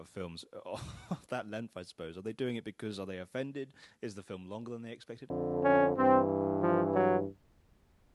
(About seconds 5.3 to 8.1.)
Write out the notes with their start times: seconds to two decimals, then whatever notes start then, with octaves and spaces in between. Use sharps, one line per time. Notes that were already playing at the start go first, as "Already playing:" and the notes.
Already playing: F2 D3
5.64 C#4
5.96 G2 E3 C4
6.61 F3
6.94 F#3